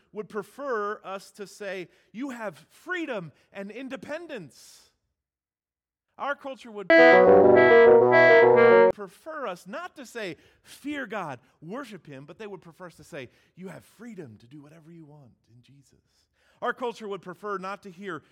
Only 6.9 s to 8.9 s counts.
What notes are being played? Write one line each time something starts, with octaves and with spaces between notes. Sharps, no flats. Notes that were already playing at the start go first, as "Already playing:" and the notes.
Already playing: E4
B3
F#3
G2
B2
E4
A#3
B2
B2
E4
A#3
B2
A#3
F#3